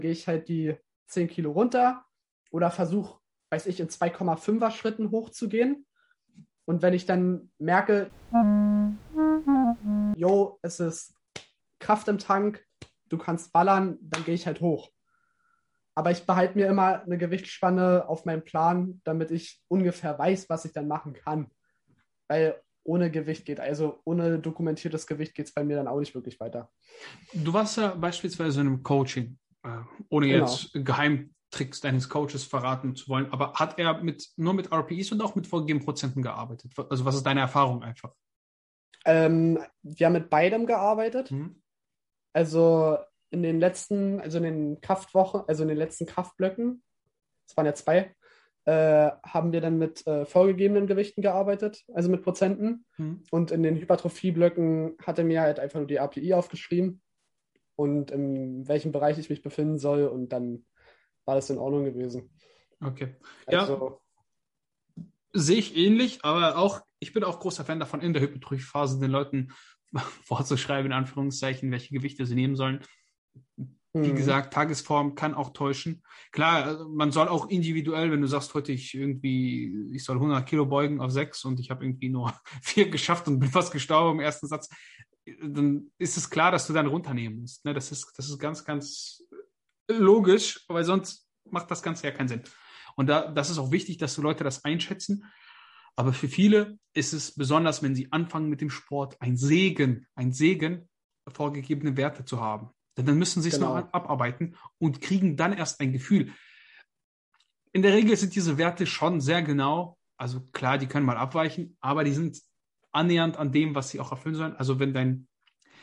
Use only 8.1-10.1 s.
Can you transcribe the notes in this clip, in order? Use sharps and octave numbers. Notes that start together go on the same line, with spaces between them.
A#3
G#3
D#4
C#4
C4
A#3
G#3